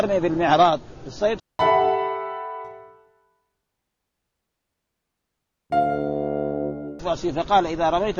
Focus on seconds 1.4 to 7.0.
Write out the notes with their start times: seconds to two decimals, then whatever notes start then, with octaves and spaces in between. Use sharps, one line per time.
1.59 G4 A4 E5 F#5 A5 B5
5.72 D2 F5